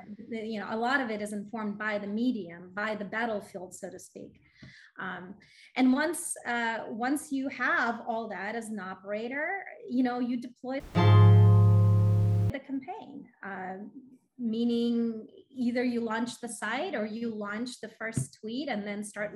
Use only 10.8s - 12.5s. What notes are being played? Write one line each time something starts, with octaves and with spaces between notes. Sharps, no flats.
G#2 F3 G#4 A5 C6